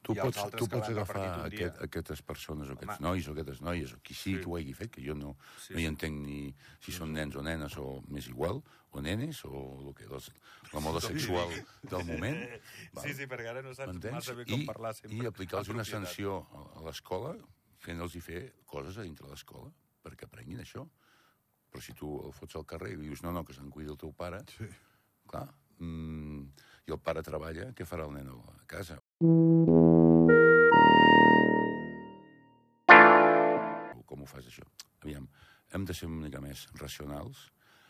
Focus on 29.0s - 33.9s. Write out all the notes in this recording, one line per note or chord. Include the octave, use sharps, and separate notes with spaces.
E3
E2
A#4
D#1 A#5
E3 A3 D4 F4